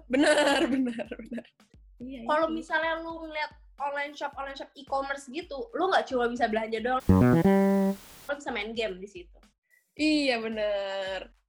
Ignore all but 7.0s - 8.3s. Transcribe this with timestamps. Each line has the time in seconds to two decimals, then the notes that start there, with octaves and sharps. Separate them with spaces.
7.09 F#2
7.21 B2
7.33 E3
7.44 G3